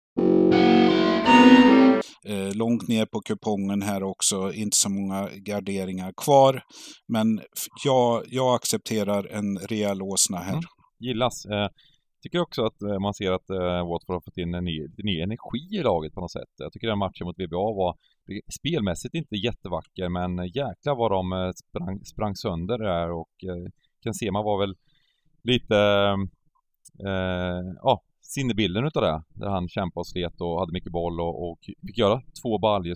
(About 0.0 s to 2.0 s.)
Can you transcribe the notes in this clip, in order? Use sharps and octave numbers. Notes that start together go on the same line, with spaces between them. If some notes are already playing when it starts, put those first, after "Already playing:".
F#1
A#3 F#5
A3 C6
G#1 B3 C4 D5 A#5
A2 G3